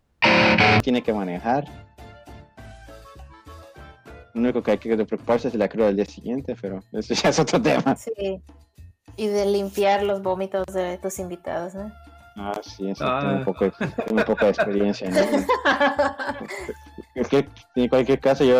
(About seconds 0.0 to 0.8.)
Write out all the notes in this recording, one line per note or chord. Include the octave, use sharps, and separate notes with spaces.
F#3 A3 E4 C5 D5 A#5
F#2 A2 G#4 A4 C#5 F#5